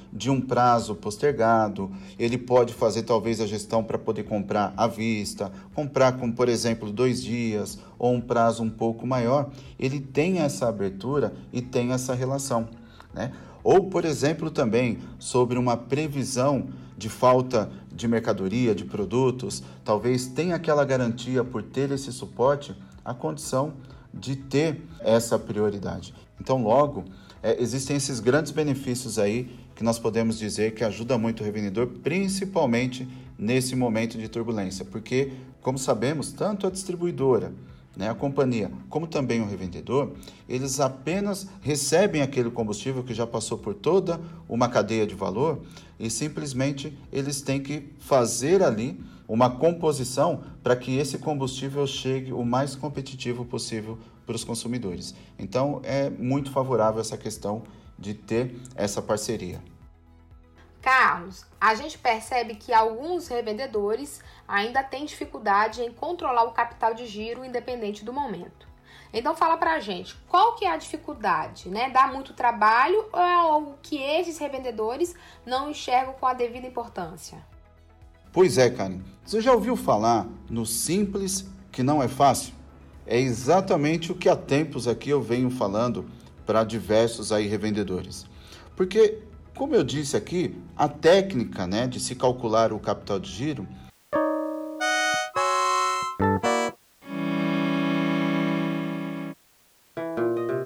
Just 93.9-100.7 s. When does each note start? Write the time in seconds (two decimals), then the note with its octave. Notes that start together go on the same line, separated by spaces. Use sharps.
94.13 D#4 C#5 D5
94.81 D#5 F#5
95.36 F#4 C#5 G#5 C6 E6
96.20 G2 A4 A5
96.43 A#3 E4 F#4 D5
97.07 E3 G3 C#4
99.97 E3
100.17 A#2
100.37 D#5
100.49 C3